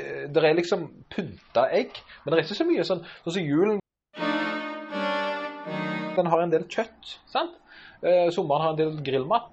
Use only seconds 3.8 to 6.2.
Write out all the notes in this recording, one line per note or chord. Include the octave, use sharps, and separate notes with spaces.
F3 A3 D4 D#4
G3 A#3 C#4 D4
D#3 F#3 A3 D4 D#4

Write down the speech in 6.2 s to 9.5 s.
den har en del kjøtt. sant? Eh, sommeren har en del grillmat.